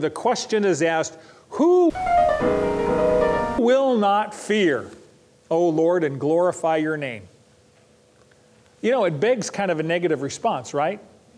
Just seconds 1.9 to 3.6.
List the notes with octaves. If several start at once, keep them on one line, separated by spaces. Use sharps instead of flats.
F#5
F5
D#5
D5
F#2 D#3 G#3 B4
A#4
A#4
F#2 D#3 G#3 B4
B4 D#5
B4
A#4 D5
B2 A#3 A#4 D5